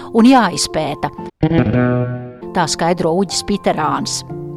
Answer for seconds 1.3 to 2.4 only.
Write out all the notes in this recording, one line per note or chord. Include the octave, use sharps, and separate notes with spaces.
D#3
E3
B2
G#2
B2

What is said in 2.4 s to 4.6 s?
tā skaidro Uģis Piterāns.